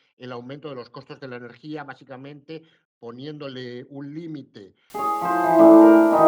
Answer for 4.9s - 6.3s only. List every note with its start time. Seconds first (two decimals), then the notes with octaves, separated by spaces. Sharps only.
4.94 G#4 C#5
5.21 F3 C5
5.44 E3
5.58 A2 D4 A5
5.81 A#4
6.11 D#3 E3 D#4 F#4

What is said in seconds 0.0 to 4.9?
el aumento de los costos de la energía, básicamente poniéndole un límite